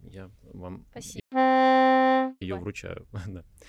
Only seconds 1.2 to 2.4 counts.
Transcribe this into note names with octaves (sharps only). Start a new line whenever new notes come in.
C4